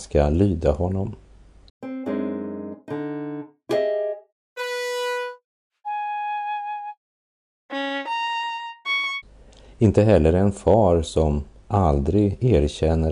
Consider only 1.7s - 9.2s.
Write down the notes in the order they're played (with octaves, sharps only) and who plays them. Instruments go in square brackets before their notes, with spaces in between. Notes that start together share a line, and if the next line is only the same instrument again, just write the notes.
[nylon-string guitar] C4
F#2 G#3 C4 D4 D#4
D3 D#4
E4 G4 G#4 A#4 D#5 E5
[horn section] B4
[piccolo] G#5
[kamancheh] C#4
A#5
C#6